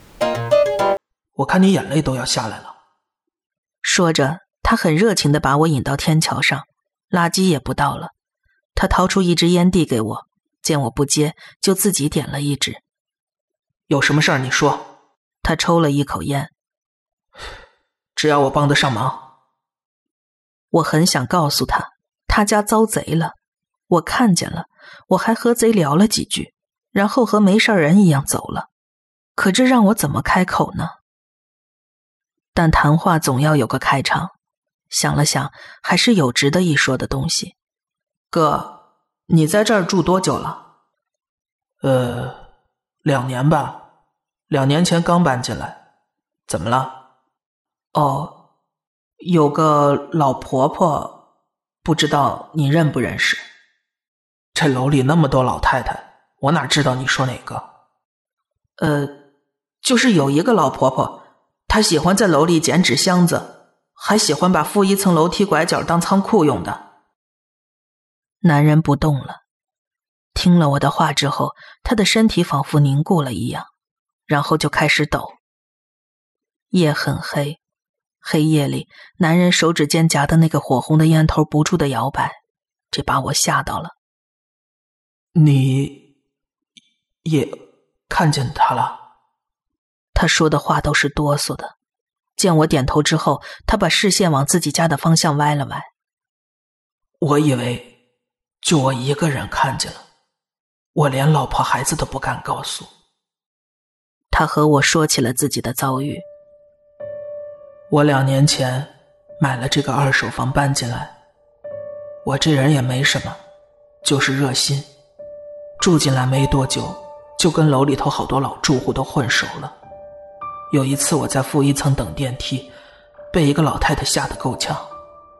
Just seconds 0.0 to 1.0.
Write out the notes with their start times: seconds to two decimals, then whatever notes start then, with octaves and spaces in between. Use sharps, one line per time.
0.21 A#3 F4 D#5 G5
0.35 A#2
0.51 D4 D#5
0.66 G#4
0.79 G3 G#3 B3 F4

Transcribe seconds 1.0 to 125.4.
我看你眼泪都要下来了。说着，他很热情的把我引到天桥上，垃圾也不倒了。他掏出一支烟递给我，见我不接，就自己点了一支。有什么事儿你说。他抽了一口烟。只要我帮得上忙。我很想告诉他。他家遭贼了，我看见了，我还和贼聊了几句，然后和没事人一样走了。可这让我怎么开口呢？但谈话总要有个开场。想了想，还是有值得一说的东西。哥，你在这儿住多久了？呃，两年吧，两年前刚搬进来。怎么了？哦，有个老婆婆。不知道你认不认识？这楼里那么多老太太，我哪知道你说哪个？呃，就是有一个老婆婆，他喜欢在楼里捡纸箱子，还喜欢把负一层楼梯拐角当仓库用的。男人不动了，听了我的话之后，他的身体仿佛凝固了一样，然后就开始抖。夜很黑。黑夜里，男人手指间夹的那个火红的烟头不住的摇摆，这把我吓到了。你也看见他了？他说的话都是哆嗦的。见我点头之后，他把视线往自己家的方向歪了歪。我以为就我一个人看见了，我连老婆孩子都不敢告诉。他和我说起了自己的遭遇。我两年前买了这个二手房搬进来。我这人也没什么，就是热心。住进来没多久，就跟楼里头好多老住户都混熟了。有一次我在负一层等电梯，被一个老太太吓得够呛。